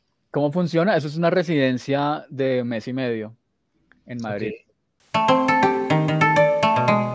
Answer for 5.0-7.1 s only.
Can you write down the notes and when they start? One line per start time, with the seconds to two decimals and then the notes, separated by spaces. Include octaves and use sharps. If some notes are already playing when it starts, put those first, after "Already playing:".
5.14 A3
5.28 C4
5.48 A4
5.63 G4
5.90 D#3
6.08 D#3
6.21 A4
6.36 D5
6.63 A3
6.76 B2
6.88 G#3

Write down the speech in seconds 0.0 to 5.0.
¿Cómo funciona? Eso es una residencia de mes y medio en Madrid.